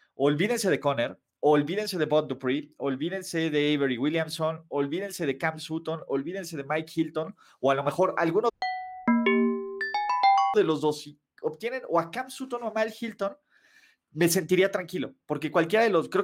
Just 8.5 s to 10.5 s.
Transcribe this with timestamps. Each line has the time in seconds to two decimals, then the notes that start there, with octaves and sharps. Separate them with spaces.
8.62 F#5
9.08 A#3
9.26 G4
9.81 A6
9.94 G#5
10.09 B5
10.23 G5
10.38 C#6